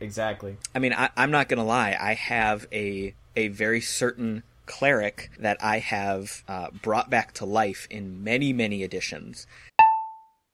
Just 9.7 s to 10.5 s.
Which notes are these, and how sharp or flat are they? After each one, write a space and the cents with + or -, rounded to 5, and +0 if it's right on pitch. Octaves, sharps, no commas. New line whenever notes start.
A5 +10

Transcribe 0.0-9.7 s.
Exactly. I mean, I, I'm not gonna lie. I have a a very certain cleric that I have uh, brought back to life in many, many editions.